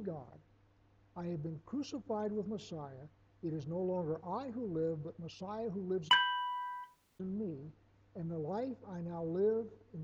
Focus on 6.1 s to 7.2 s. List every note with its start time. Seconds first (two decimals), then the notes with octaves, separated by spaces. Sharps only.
6.11 B5 G6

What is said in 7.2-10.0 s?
in me. And the life I now live in